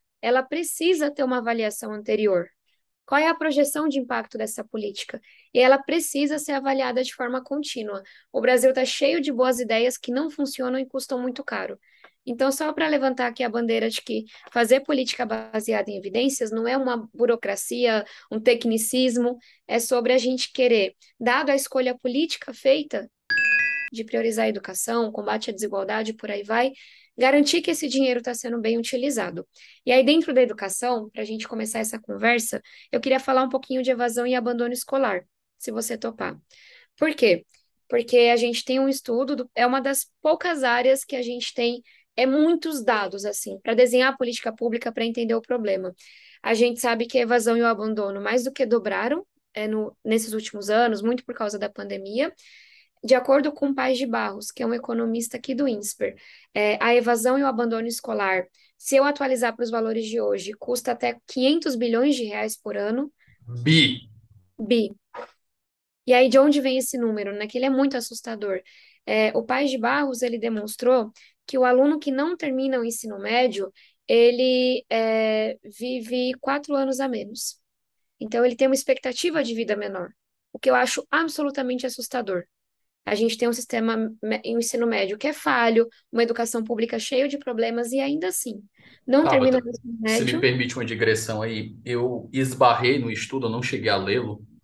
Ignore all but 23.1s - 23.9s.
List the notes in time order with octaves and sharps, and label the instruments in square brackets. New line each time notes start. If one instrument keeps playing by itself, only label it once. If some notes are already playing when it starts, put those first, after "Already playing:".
[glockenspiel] G#6
E7
D#7
G#6
B6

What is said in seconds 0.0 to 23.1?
ela precisa ter uma avaliação anterior. Qual é a projeção de impacto dessa política? E ela precisa ser avaliada de forma contínua. O Brasil está cheio de boas ideias que não funcionam e custam muito caro. Então, só para levantar aqui a bandeira de que fazer política baseada em evidências não é uma burocracia, um tecnicismo, é sobre a gente querer, dado a escolha política feita